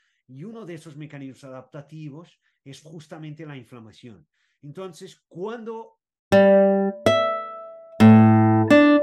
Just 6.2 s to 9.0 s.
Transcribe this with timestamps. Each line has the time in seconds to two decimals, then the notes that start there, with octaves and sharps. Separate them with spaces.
6.32 G3
7.06 E5
8.00 A2
8.70 D4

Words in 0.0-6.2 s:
Y uno de esos mecanismos adaptativos es justamente la inflamación. Entonces, cuando